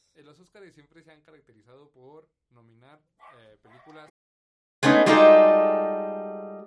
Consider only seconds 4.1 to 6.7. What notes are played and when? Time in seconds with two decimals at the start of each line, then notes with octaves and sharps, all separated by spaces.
4.83 G#3 A3 B3 C#4 D#4
5.06 G3 G#3 D#4 F4 F#4 A4